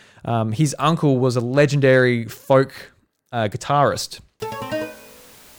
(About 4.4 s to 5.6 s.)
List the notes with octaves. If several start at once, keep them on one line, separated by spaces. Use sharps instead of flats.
A4
C#5
C4
D#4
B4